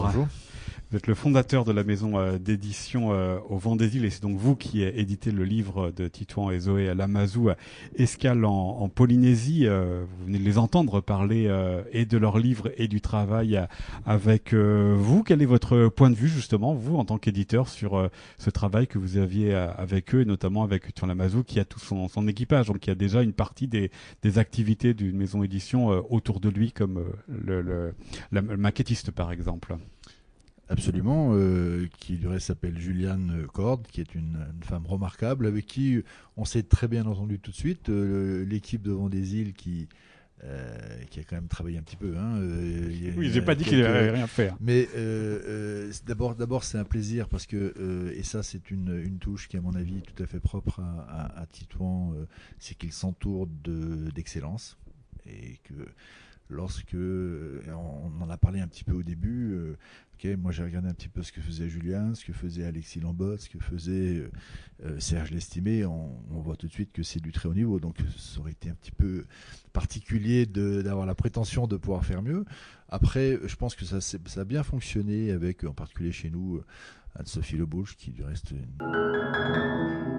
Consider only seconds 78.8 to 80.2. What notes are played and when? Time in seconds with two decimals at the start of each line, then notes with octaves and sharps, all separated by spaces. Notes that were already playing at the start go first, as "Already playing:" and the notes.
Already playing: E2 C#3 E3 G#5 E6 F6
78.93 G#3 F#6
79.14 G#6
79.20 C#3
79.34 G#6
79.45 E2 G#6
79.54 A6
79.75 E3
80.01 C3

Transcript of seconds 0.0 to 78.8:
Bonjour. Vous êtes le fondateur de la maison euh, d'édition euh, au Vent des Îles et c'est donc vous qui éditez le livre de Titouan et Zoé Lamazou, Escale en, en Polynésie. vous venez de les entendre parler et de leur livre et du travail avec vous. Quel est votre point de vue justement, vous, en tant qu'éditeur, sur ce travail que vous aviez avec eux et notamment avec Titouan Lamazou qui a tout son, son équipage, donc y a déjà une partie des, des activités d'une maison édition autour de lui comme le, le, le maquettiste par exemple Absolument, euh, qui du reste s'appelle Juliane Cord, qui est une, femme remarquable, avec qui on s'est très bien entendu tout de suite. Euh, l'équipe devant des îles qui euh, qui a quand même travaillé un petit peu. Hein, oui, j'ai pas dit qu'il n'avait rien fait. Mais d'abord, d'abord, c'est un plaisir parce que et ça, c'est une, une touche qui, à mon avis, est tout à fait propre à, à, à Titouan, c'est qu'il s'entoure de d'excellence et que lorsque on en a parlé un petit peu au début, moi j'ai regardé un petit peu ce que faisait Julien, ce que faisait Alexis Lambot, ce que faisait euh, euh, Serge Lestimé. On, voit tout de suite que c'est du très haut niveau. Donc ça aurait été un petit peu particulier d'avoir la prétention de pouvoir faire mieux. Après, je pense que ça, ça a bien fonctionné avec, en particulier chez nous, Anne-Sophie Lebouche, qui du reste